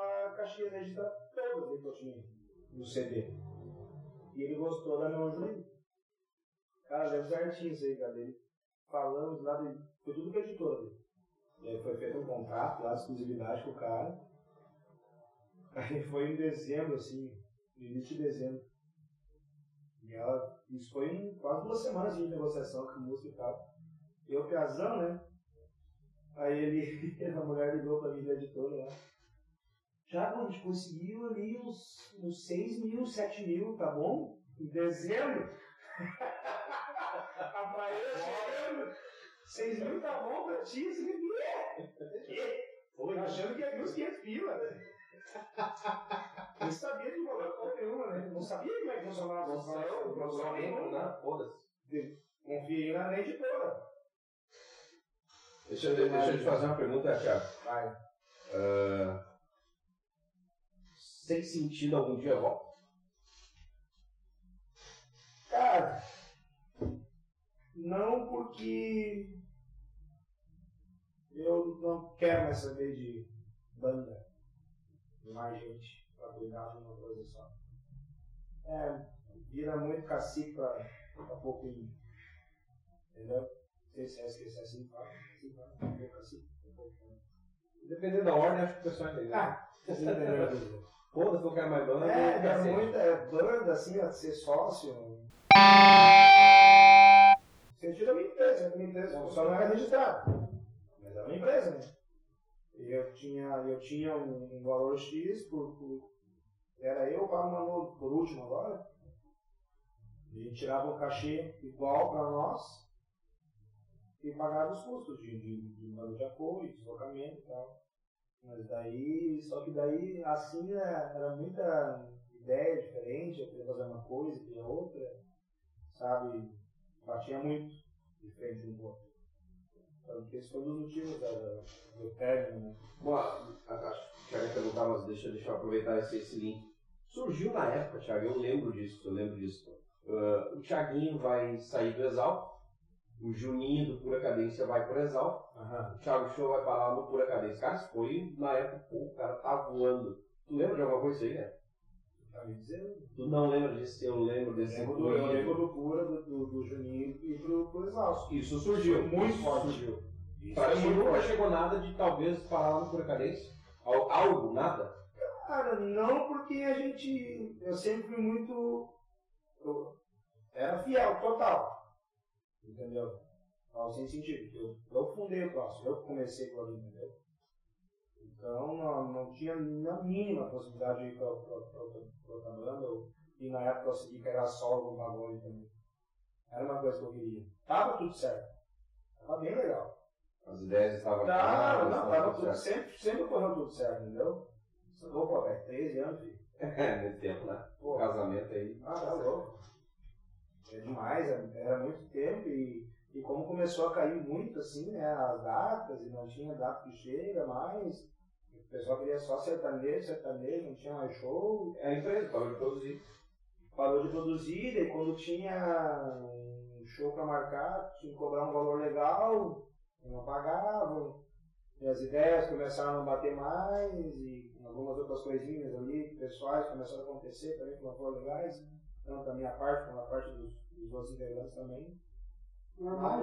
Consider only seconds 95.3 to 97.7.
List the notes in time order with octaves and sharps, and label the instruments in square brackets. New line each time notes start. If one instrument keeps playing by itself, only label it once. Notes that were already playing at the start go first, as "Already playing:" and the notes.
[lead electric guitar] G5 B5